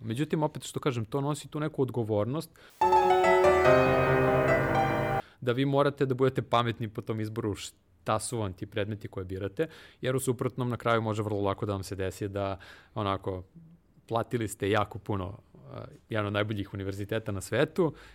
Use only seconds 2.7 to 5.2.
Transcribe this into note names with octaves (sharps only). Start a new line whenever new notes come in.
F#3 A5
A5
G#5
F#3
F#5
F#3 E5
E2 D5
C3 D#5
F#1
C3
F#1
A1 E5
A1
G5
A1